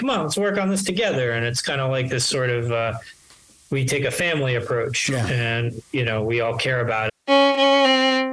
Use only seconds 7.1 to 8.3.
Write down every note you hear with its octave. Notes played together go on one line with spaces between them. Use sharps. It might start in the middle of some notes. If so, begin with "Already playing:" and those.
C#4
C#4
C4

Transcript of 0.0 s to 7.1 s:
come on, let's work on this together." And it's kind of like this sort of uh, we take a family approach, Yeah. and you know, we all care about